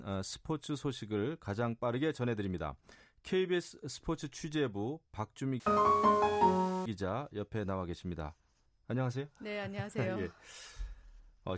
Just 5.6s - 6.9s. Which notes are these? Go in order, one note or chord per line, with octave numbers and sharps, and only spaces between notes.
G#3 D#6
C6
C#6
G#3 C6
G#5
F#3 A#5